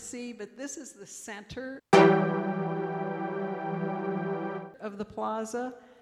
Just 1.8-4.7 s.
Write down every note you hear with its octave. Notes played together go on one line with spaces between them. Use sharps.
E3 F#3 G3 G4 G5